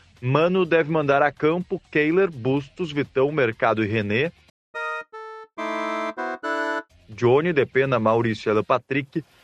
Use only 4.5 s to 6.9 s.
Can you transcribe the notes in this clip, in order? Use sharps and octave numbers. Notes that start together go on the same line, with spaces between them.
A#4 D#5 D#6
A4
A3 D#4 E4 E5 C6 D6
B3 E4 F#4 C5
D4 E4 A4 F#6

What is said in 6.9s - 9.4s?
Johnny, Depena, Maurício Ela Patrick,